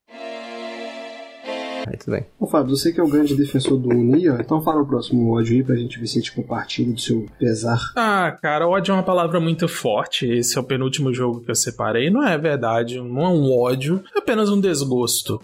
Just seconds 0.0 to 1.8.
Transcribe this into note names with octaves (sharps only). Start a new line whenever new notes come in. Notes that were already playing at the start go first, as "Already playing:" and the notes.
A#3 C#4 F4 D5 E5
A3 C4 E4 D#5 F5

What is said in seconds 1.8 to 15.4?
Aí tudo bem. Ô Fábio, você que é o grande defensor do Uni, ó, então fala o próximo ódio aí pra gente ver se a gente compartilha do seu pesar. Ah, cara, ódio é uma palavra muito forte. Esse é o penúltimo jogo que eu separei. Não é verdade, não é um ódio, é apenas um desgosto.